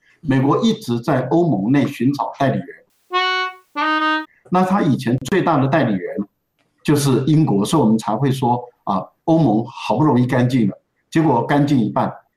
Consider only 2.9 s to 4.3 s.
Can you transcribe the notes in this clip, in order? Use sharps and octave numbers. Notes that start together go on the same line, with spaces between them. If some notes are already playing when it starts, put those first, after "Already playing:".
F#4
D4
D#4
D#4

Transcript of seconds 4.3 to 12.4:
那他以前最大的代理人就是英国，所以我们才会说啊，欧盟好不容易干净了，结果干净一半，